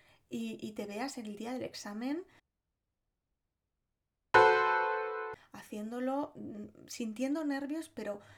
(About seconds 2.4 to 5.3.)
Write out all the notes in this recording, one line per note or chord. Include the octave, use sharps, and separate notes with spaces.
F#4 A4 B4 C5